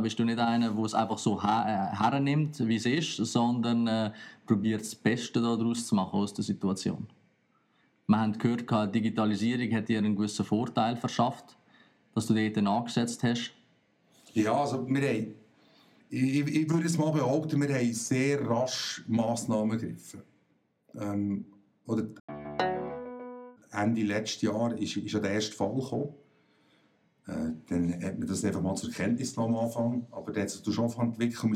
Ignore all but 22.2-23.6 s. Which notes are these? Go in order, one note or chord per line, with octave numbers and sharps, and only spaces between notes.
D2
D2
D2 F#3
B3
B3
B3
B3